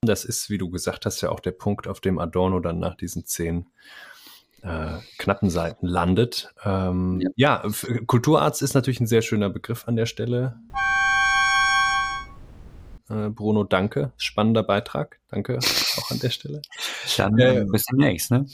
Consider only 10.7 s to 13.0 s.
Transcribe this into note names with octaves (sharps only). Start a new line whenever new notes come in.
G5 C#6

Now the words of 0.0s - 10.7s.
Das ist, wie du gesagt hast, ja auch der Punkt, auf dem Adorno dann nach diesen zehn äh, knappen Seiten landet. Ähm, ja, ja Kulturarzt ist natürlich ein sehr schöner Begriff an der Stelle.